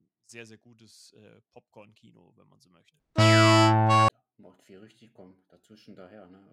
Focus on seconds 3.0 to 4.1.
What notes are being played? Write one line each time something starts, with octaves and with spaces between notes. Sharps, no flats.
A2 E4
C#5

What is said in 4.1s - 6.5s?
Ja, macht viel richtig, kommt dazwischen daher ne?